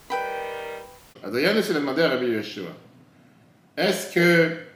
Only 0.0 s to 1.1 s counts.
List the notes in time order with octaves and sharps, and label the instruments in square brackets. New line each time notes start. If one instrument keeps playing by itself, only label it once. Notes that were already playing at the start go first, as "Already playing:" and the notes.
[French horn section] D#3 G3 A#4 [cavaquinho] B4 G5 B5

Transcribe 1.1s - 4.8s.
Adrianus a demandé à Rabbi Yeshua Est-ce que